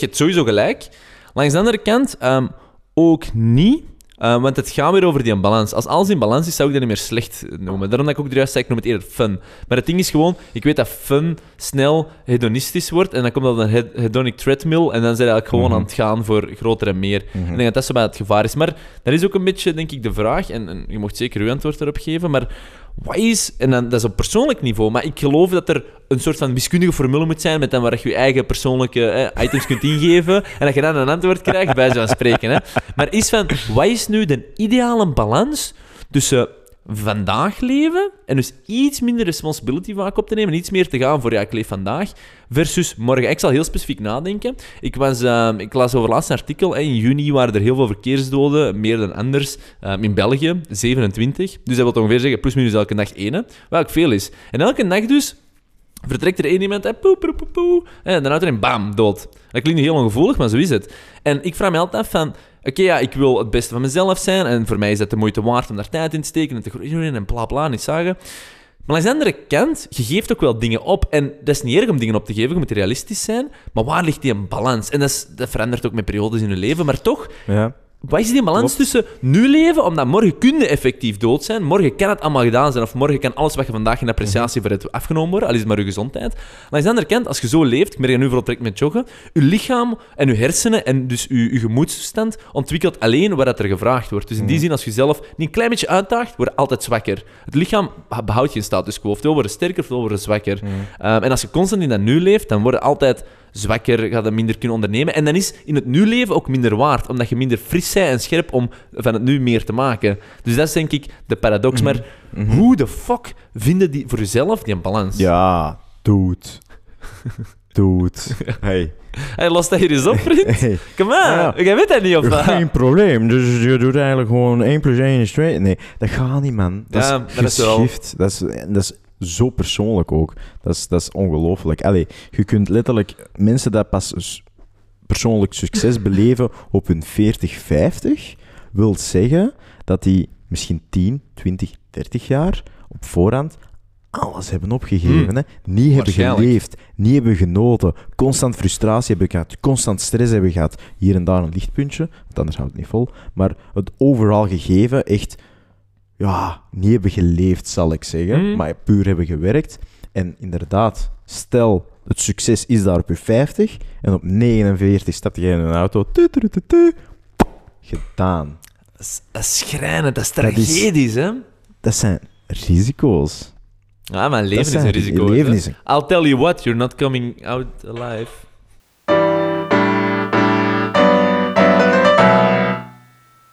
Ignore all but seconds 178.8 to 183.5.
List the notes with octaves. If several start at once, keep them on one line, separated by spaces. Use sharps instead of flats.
G2 E3 G3 D5
A2 G3 D4
A2 G3 D4
G2 F#3 B3 D4 D5
G2 F#3 B3 D4 E5
B4
C5
D5
C2 B2 F#3 B3 E5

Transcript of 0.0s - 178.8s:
Je hebt sowieso gelijk. Langs de andere kant ehm, ook niet. eh, want het gaat weer over die balans. Als alles in balans is, zou ik dat niet meer slecht noemen. Daarom dat ik ook juist zei, ik noem het eerder fun. Maar het ding is gewoon, ik weet dat fun snel hedonistisch wordt. En dan komt dat een hed- hedonic treadmill. En dan zijn je eigenlijk gewoon Mhm. aan het gaan voor groter en meer. Mhm. Ik denk dat dat zo bij het gevaar is. Maar dat is ook een beetje, denk ik, de vraag. En, en je mocht zeker uw antwoord erop geven. Maar wat is, en dan, dat is op persoonlijk niveau, maar ik geloof dat er een soort van wiskundige formule moet zijn met dan waar je je eigen persoonlijke items kunt ingeven en dat je dan een antwoord krijgt, bij zo'n spreken. Hè. Maar is van, wat is nu de ideale balans tussen vandaag leven en dus iets minder responsibility vaak op te nemen, iets meer te gaan voor ja, ik leef vandaag, versus morgen. Ik zal heel specifiek nadenken. Ik, was, eh, ik las over laatst een artikel, in juni waren er heel veel verkeersdoden, meer dan anders, eh, in België, 27. Dus dat wil ongeveer zeggen, plus minus elke nacht één, wat veel is. En elke nacht dus vertrekt er één iemand, hè, poe, poe, poe, poe, en dan houdt er een bam, dood. Dat klinkt heel ongevoelig, maar zo is het. En ik vraag me altijd af van, oké, ja, ik wil het beste van mezelf zijn, en voor mij is dat de moeite waard om daar tijd in te steken en te groeien en bla bla, niet zagen. Maar aan de andere kant, je geeft ook wel dingen op. En dat is niet erg om dingen op te geven, je moet realistisch zijn. Maar waar ligt die balans? En dat verandert ook met periodes in je leven. Maar toch, Ja. Wat is die balans tussen nu leven, omdat morgen kun je effectief dood zijn, morgen kan het allemaal gedaan zijn, of morgen kan alles wat je vandaag in appreciatie voor hebt afgenomen worden, al is het maar je gezondheid. Maar de andere kant, als je zo leeft, ik merk dat nu vooral trek met joggen, je lichaam en je hersenen en dus je, je gemoedstoestand ontwikkelt alleen waar dat er gevraagd wordt. Dus in die zin, als je zelf niet een klein beetje uitdaagt, word je altijd zwakker. Het lichaam behoudt geen status quo. Oftewel worden sterker, oftewel worden zwakker. Ehm, en als je constant in dat nu leeft, dan word je altijd zwakker, gaat je minder kunnen ondernemen. En dan is in het nu leven ook minder waard, omdat je minder fris bent en scherp om van het nu meer te maken. Dus dat is denk ik de paradox. Maar hoe de fuck vinden die voor jezelf die balans? Ja, dude. Dude. Hey. Hey, los dat hier eens op, vriend. hey. Come on. Ja. Jij weet dat niet, of wat? Geen probleem. Dus je doet eigenlijk gewoon 1 plus 1 is 2. Nee, dat gaat niet, man. Dat Ja, is dat is wel- geschift. Dat is, dat is zo persoonlijk ook. Dat is, dat is ongelooflijk. Allee, je kunt letterlijk mensen dat pas persoonlijk succes beleven op hun 40, 50, wil zeggen dat die misschien 10, 20, 30 jaar op voorhand alles hebben opgegeven. Hmm. Hè? Niet hebben geleefd, niet hebben genoten, constant frustratie hebben gehad, constant stress hebben gehad. Hier en daar een lichtpuntje, want anders houdt het niet vol. Maar het overal gegeven, echt, ja, niet hebben geleefd, zal ik zeggen. Hmm. Maar puur hebben gewerkt. En inderdaad, stel, het succes is daar op je 50 en op 49 stap je in een auto. Tu, tu, tu, tu, gedaan. Dat is, dat is schrijnend, dat is tragedisch, hè? Dat zijn risico's. Ja, mijn leven Dat is een risico. leven is een- I'll tell you what, you're not coming out alive.